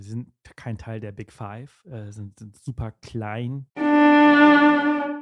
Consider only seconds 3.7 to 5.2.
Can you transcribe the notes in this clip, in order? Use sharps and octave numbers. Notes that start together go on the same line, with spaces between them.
D4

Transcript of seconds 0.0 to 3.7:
Sie sind kein Teil der Big Five, äh, sind, sind super klein.